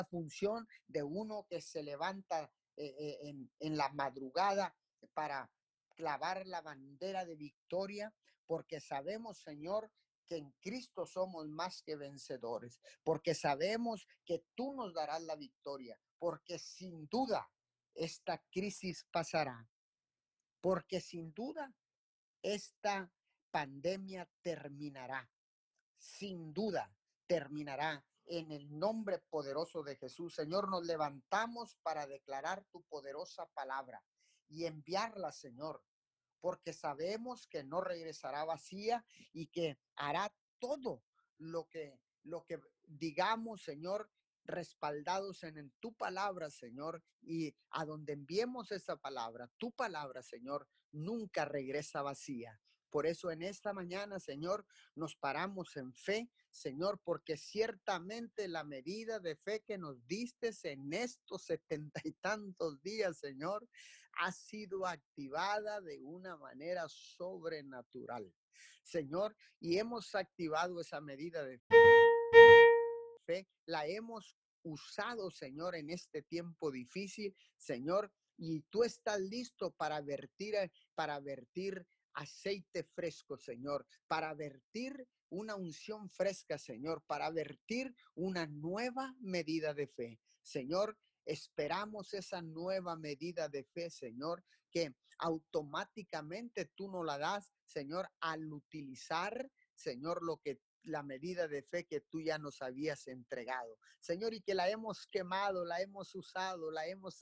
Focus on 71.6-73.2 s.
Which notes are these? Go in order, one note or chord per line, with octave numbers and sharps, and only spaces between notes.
A#4
A#4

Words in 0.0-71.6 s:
función de uno que se levanta eh, eh, en, en la madrugada para clavar la bandera de victoria, porque sabemos, Señor, que en Cristo somos más que vencedores, porque sabemos que tú nos darás la victoria, porque sin duda esta crisis pasará, porque sin duda esta pandemia terminará, sin duda terminará. En el nombre poderoso de Jesús, Señor, nos levantamos para declarar tu poderosa palabra y enviarla, Señor, porque sabemos que no regresará vacía y que hará todo lo que, lo que digamos, Señor, respaldados en, en, tu palabra, Señor, y a donde enviemos esa palabra, tu palabra, Señor, nunca regresa vacía. Por eso en esta mañana, Señor, nos paramos en fe, Señor, porque ciertamente la medida de fe que nos diste en estos setenta y tantos días, Señor, ha sido activada de una manera sobrenatural. Señor, y hemos activado esa medida de